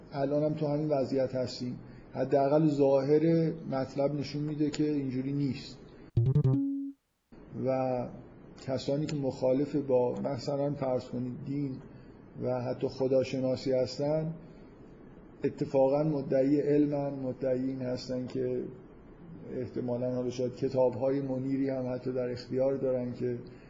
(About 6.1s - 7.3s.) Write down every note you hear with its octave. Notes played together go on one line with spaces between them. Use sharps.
A#2
C3
D3
C3
C#4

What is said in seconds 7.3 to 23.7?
و کسانی که مخالف با مثلا فرض کنید دین و حتی خداشناسی هستن اتفاقا مدعی علمن مدعی این هستن که احتمالا حالا شاید کتاب های منیری هم حتی در اختیار دارن که